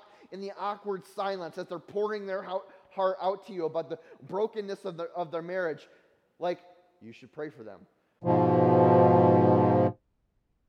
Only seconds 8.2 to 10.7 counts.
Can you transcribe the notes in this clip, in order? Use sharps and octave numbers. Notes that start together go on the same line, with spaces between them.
G#2 B2 F3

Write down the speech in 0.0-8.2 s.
in the awkward silence as they're pouring their heart out to you about the brokenness of, the, of their marriage, like, you should pray for them.